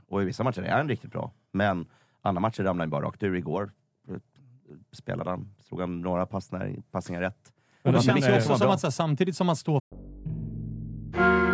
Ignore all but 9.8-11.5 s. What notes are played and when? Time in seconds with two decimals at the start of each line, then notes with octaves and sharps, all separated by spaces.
9.92 G1
10.26 A2 D#3
11.14 D#2 F#3 A#3 F4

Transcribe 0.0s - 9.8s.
Och i vissa matcher är han riktigt bra. Men andra matcher ramlar han bara rakt ur. Igår eh, spelade han, slog han några passningar, passningar rätt. Och det Men- känns men- ju också som att så här, samtidigt som han står